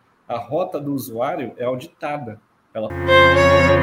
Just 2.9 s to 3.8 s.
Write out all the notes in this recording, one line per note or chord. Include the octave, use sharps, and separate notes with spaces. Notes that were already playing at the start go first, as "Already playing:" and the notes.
Already playing: F2 C#3 F3
C5
C#5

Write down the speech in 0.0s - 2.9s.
a rota do usuário é auditada. Ela